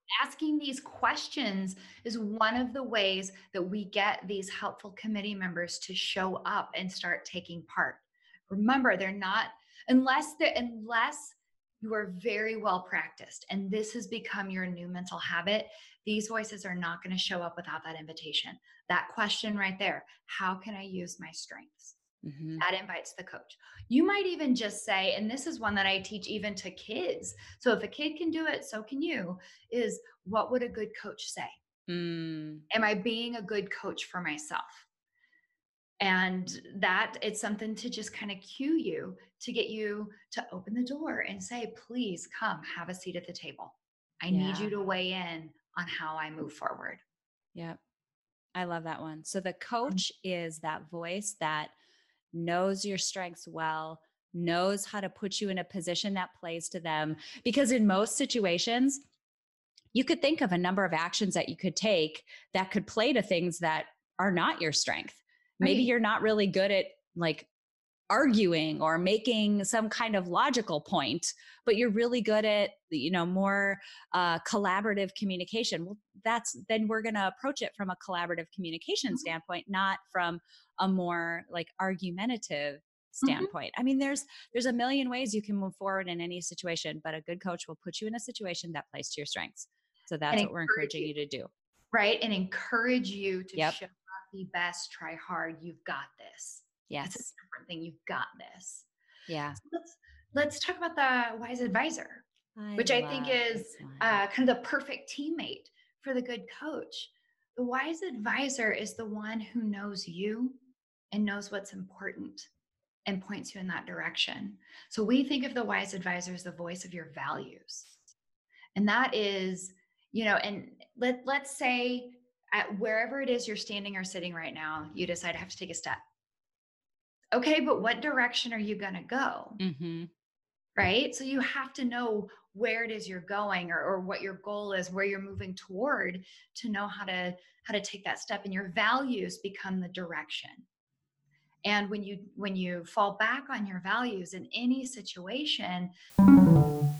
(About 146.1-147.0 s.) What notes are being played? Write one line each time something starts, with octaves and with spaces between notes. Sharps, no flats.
G3
C#4
F#3
E3
D3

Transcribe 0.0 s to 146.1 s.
Asking these questions is one of the ways that we get these helpful committee members to show up and start taking part. Remember, they're not unless they unless you are very well practiced and this has become your new mental habit these voices are not going to show up without that invitation that question right there how can i use my strengths mm-hmm. that invites the coach. You might even just say and this is one that i teach even to kids so if a kid can do it so can you is what would a good coach say? Mm. am i being a good coach for myself? And that it's something to just kind of cue you to get you to open the door and say please come have a seat at the table. I yeah. need you to weigh in on how i move forward. Yep. I love that one. So the coach is that voice that knows your strengths well knows how to put you in a position that plays to them because in most situations you could think of a number of actions that you could take that could play to things that are not your strength Maybe right. you're not really good at like arguing or making some kind of logical point but you're really good at you know more uh, collaborative communication well that's then we're going to approach it from a collaborative communication mm-hmm. standpoint not from a more like argumentative mm-hmm. standpoint mm-hmm. i mean there's there's a million ways you can move forward in any situation but a good coach will put you in a situation that plays to your strengths so that's and what we're encouraging you. you to do right and encourage you to yep. show be best, try hard. You've got this. Yes. It's a different thing. You've got this. Yeah. So let's let's talk about the wise advisor, I which I think is uh, kind of the perfect teammate for the good coach. The wise advisor is the one who knows you and knows what's important and points you in that direction. So we think of the wise advisor as the voice of your values. And that is, you know, and let let's say at wherever it is you're standing or sitting right now, you decide I have to take a step. Okay, but what direction are you going to go? Mm-hmm. Right. So you have to know where it is you're going or, or what your goal is, where you're moving toward to know how to how to take that step and your values become the direction. And when you when you fall back on your values in any situation,